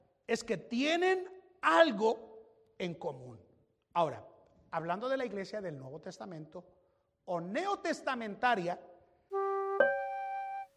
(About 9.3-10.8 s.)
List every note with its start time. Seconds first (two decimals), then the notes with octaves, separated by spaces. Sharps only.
9.31 G4
9.80 C#5 G5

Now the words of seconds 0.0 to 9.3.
es que tienen algo en común. Ahora, hablando de la iglesia del Nuevo Testamento o neotestamentaria,